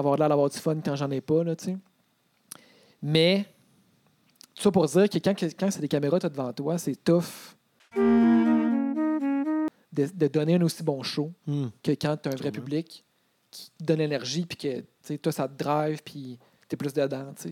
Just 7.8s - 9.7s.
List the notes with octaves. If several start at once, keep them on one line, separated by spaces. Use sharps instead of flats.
A#3 G4
G4
E4
D#4
C#4
D#4
C#4
D#4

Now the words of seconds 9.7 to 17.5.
de, de donner un aussi bon show Hmm. que quand tu as un vrai public qui te donne l'énergie, puis que, tu sais, toi, ça te drive, puis t'es plus dedans, tu sais.